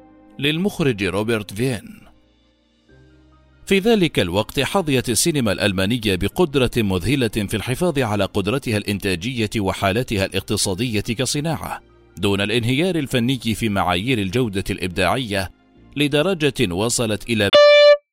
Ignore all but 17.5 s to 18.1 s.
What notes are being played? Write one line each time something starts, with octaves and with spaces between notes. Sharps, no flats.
D5